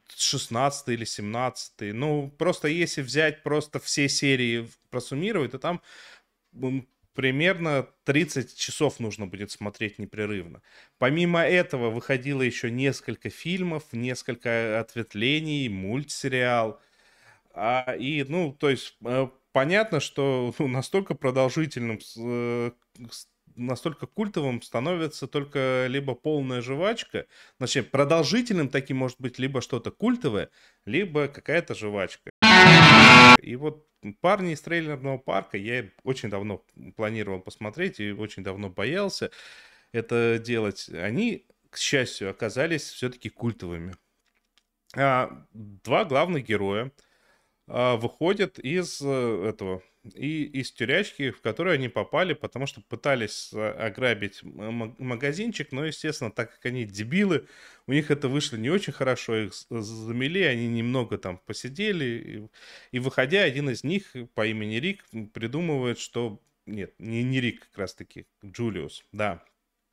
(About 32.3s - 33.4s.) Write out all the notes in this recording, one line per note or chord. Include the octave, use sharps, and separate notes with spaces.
A3
F#3
E3
D3
A2
B2